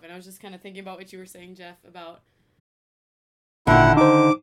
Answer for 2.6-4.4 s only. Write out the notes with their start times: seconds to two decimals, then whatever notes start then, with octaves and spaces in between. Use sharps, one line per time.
3.67 G#1 A#2 D3 D#3 E4 F#5
3.97 D#4 C5 D6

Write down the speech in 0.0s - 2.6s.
And I was just kind of thinking about what you were saying, Jeff, about